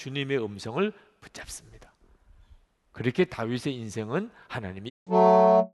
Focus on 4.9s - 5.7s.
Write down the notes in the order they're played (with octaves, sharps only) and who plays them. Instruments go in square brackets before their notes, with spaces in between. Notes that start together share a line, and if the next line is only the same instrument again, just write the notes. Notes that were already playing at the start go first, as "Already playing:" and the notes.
[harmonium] F#3 A3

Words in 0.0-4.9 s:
주님의 음성을 붙잡습니다. 그렇게 다윗의 인생은 하나님이